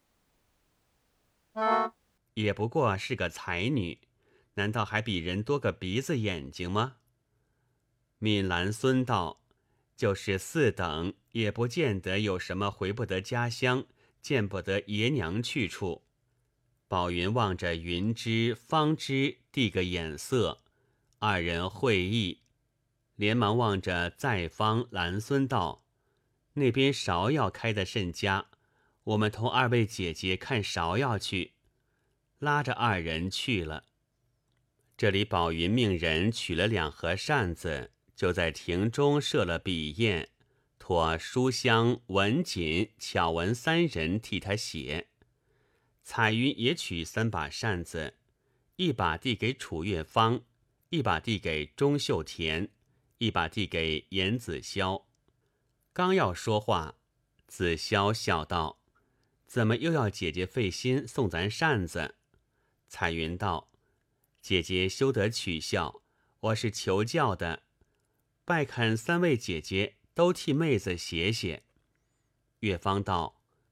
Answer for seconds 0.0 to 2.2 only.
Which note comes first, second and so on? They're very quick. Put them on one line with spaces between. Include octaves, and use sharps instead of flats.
A3 A4 A#3 F#4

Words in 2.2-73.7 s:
也不过是个才女，难道还比人多个鼻子眼睛吗？”闽兰孙道：“就是四等，也不见得有什么回不得家乡、见不得爷娘去处。”宝云望着云芝、方知递个眼色，二人会意，连忙望着在方兰孙道：“那边芍药开得甚佳，我们同二位姐姐看芍药去。”拉着二人去了。这里宝云命人取了两盒扇子，就在亭中设了笔砚，托书香、文锦、巧文三人替他写。彩云也取三把扇子，一把递给楚月芳，一把递给钟秀田，一把递给严子潇。刚要说话，子潇笑道：“怎么又要姐姐费心送咱扇子？”彩云道：“姐姐休得取笑，我是求教的，拜恳三位姐姐都替妹子写写。”月芳道。